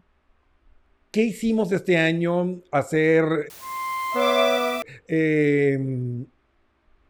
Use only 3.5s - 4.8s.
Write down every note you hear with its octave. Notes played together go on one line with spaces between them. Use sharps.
C6
B3 C#5 E5 D6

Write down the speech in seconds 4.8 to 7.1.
eh,